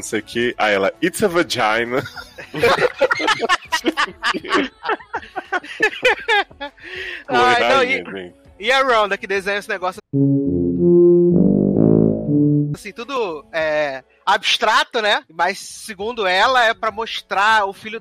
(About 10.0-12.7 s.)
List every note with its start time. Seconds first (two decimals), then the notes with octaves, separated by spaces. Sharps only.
10.14 C#3
10.46 F2
10.77 F3
11.32 G1
11.74 A1
12.27 D3